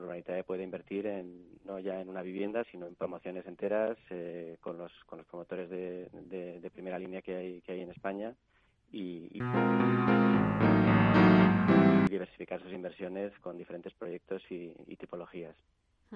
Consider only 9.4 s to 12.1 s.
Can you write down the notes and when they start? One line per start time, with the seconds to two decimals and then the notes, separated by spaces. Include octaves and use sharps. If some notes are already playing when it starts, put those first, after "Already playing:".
Already playing: B2
9.54 G#3 C4 F4 A#4
9.80 B2
10.08 G#3 C4 F4 A#4
10.33 A1
10.60 A2 F#3 A#3 D#4
10.87 A1
11.14 A2 F#3 A#3 D#4
11.40 G#2
11.68 E3 G3 C4 E4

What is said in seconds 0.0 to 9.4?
Urbanitae puede invertir en, no ya en una vivienda, sino en promociones enteras eh, con, los, con los promotores de, de, primera línea que hay, que hay en España y,